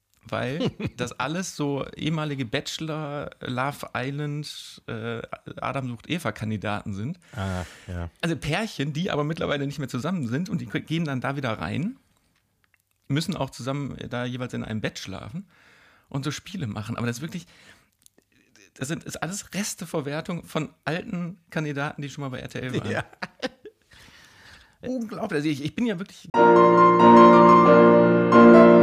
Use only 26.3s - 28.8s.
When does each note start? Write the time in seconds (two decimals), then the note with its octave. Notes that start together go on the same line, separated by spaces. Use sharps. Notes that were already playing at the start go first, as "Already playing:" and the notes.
26.34 A#2 F3 A#3 D4 F4 A#5
26.56 C6
26.77 C6
26.99 A#2 F3 A#3 D4 F4 A#5
27.17 C6
27.33 D6
27.49 C6
27.65 A#2 F3 A#3 D4 F4
28.32 A#2 F3 A#3 D4 F4 C6
28.54 E5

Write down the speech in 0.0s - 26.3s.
weil das alles so ehemalige Bachelor, Love Island, äh, Adam sucht Eva-Kandidaten sind. Ah, ja. Also Pärchen, die aber mittlerweile nicht mehr zusammen sind und die gehen dann da wieder rein, müssen auch zusammen da jeweils in einem Bett schlafen und so Spiele machen. Aber das ist wirklich, das sind, ist alles Resteverwertung von alten Kandidaten, die schon mal bei RTL waren. Ja. Unglaublich. Also ich, ich bin ja wirklich